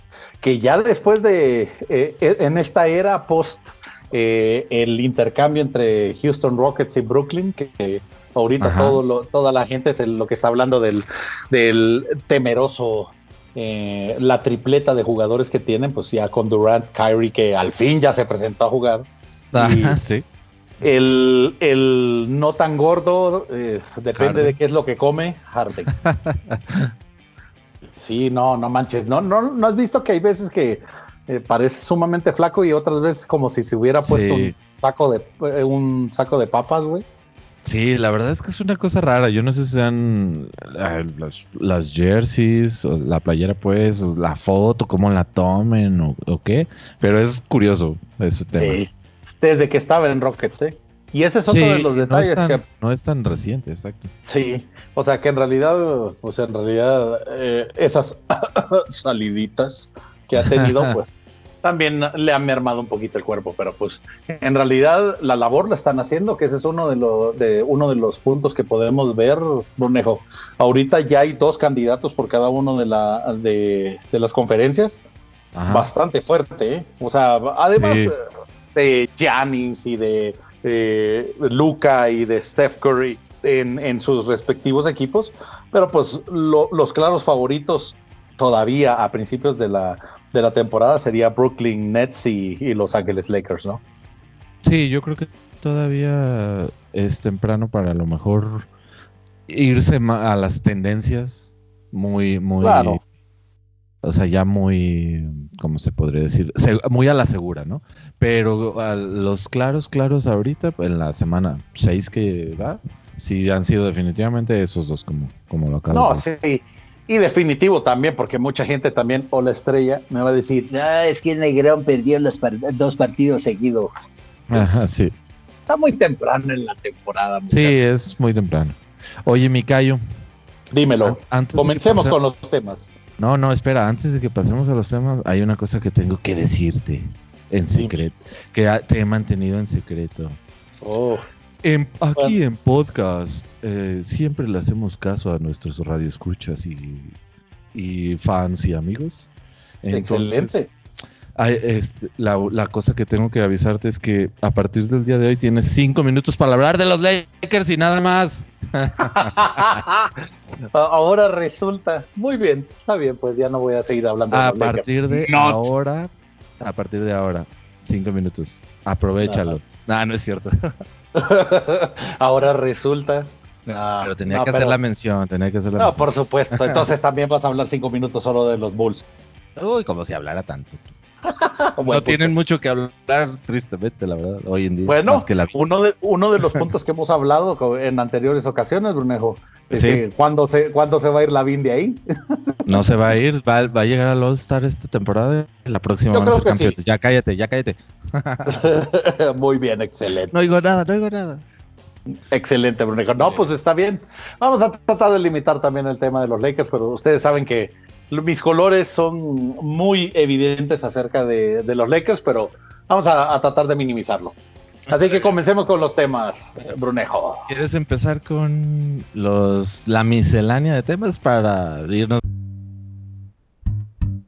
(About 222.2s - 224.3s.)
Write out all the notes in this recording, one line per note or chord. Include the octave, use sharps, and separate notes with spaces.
G2
G#2
G2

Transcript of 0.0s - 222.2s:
Que ya después de, eh, en esta era post eh, el intercambio entre Houston Rockets y Brooklyn, que, ahorita todo toda la gente es lo que está hablando del, del temeroso, eh, la tripleta de jugadores que tienen, pues ya con Durant, Kyrie, que al fin ya se presentó a jugar. sí. El, el, no tan gordo, eh, depende de qué es lo que come, Harden. sí, no, no manches. No, no, no has visto que hay veces que eh, parece sumamente flaco y otras veces como si se hubiera puesto un saco de eh, un saco de papas, güey. Sí, la verdad es que es una cosa rara. Yo no sé si sean eh, las, jerseys, o la playera, pues, la foto, cómo la tomen o, qué, pero es curioso ese tema. Sí, desde que estaba en Rockets, ¿eh? Y ese es otro de los detalles no es tan, que. No es tan reciente, exacto. Sí, o sea que en realidad, pues en realidad, esas saliditas que ha tenido, pues también le ha mermado un poquito el cuerpo, pero pues en realidad la labor la están haciendo, que ese es uno de, los de, uno de los puntos que podemos ver, Brunejo. Ahorita ya hay dos candidatos por cada uno de, la, de, las conferencias. Bastante fuerte, ¿eh? O sea, además de Giannis y de, Luca y de Steph Curry en, en sus respectivos equipos, pero pues los claros favoritos todavía a principios de la, de la temporada sería Brooklyn Nets y, Los Ángeles Lakers, ¿no? Sí, yo creo que todavía es temprano para a lo mejor irse a las tendencias muy, muy. Claro. O sea, ya muy, ¿cómo se podría decir? muy a la segura, ¿no? Pero los claros, claros ahorita, en la semana 6 que va, sí han sido definitivamente esos dos, como, como lo acabo no, de decir. Sí. Y definitivo también, porque mucha gente también, o la estrella, me va a decir, no, es que Negrón perdió los dos partidos seguidos. Ajá, sí. Está muy temprano en la temporada. Sí, es muy temprano. Oye, Micayo. Dímelo. Antes Comencemos con los temas. No, no, espera, antes de que pasemos a los temas, hay una cosa que tengo que decirte en secreto, que te he mantenido en secreto. Oh aquí en podcast eh, siempre le hacemos caso a nuestros radioescuchas y, y fans y amigos. Excelente. Este, la, cosa que tengo que avisarte es que a partir del día de hoy tienes cinco minutos para hablar de los Lakers y nada más. ahora resulta. Muy bien, está bien, pues ya no voy a seguir hablando a partir de ahora, a partir de ahora, cinco minutos. Aprovechalos. No, no es cierto. Ahora resulta. pero tenía que hacer la mención, tenía que hacer la No, por supuesto. Entonces también vas a hablar cinco minutos solo de los Bulls. Uy, como si hablara tanto. no tienen mucho que hablar, tristemente, la verdad, hoy en día. Bueno, uno, de, uno de los puntos que hemos hablado en anteriores ocasiones, Brunejo, es que ¿cuándo se, ¿cuándo se va a ir la BIN de ahí? no se va a ir, va, a llegar al All-Star esta temporada, la próxima Yo creo que Ya cállate, ya cállate. Muy bien, excelente. No digo nada, no digo nada. Excelente, Brunejo. No, pues está bien. Vamos a tratar de limitar también el tema de los Lakers, pero ustedes saben que mis colores son muy evidentes acerca de, los Lakers, pero vamos a, tratar de minimizarlo. Así que comencemos con los temas, Brunejo. ¿Quieres empezar con los la miscelánea de temas para irnos?